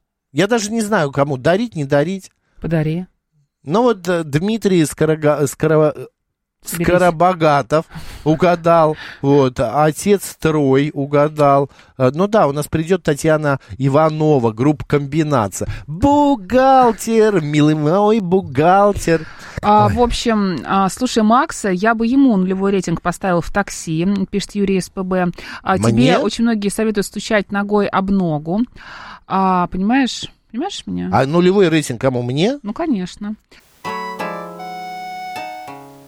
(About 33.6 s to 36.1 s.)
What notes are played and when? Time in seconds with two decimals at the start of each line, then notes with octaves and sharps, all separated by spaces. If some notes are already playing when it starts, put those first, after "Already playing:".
33.85 F#3 A3 C#5 B5
34.19 F3 G#3 E4 D5
34.59 F#5
35.36 D#4 A5
35.67 C#3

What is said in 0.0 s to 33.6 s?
Я даже не знаю, кому дарить, не дарить. Подари. Ну вот э, Дмитрий Скорога... Скоро... Соберись. Скоробогатов угадал, вот, отец Трой угадал. Э, Ну да, у нас придет Татьяна Иванова, группа «Комбинация». Бухгалтер, милый мой бухгалтер. А, в общем, а, слушай, Макса, я бы ему нулевой рейтинг поставил в такси, пишет Юрий СПБ. А, тебе очень многие советуют стучать ногой об ногу. А, понимаешь? Понимаешь меня? А нулевой рейтинг кому? Мне? Ну, конечно.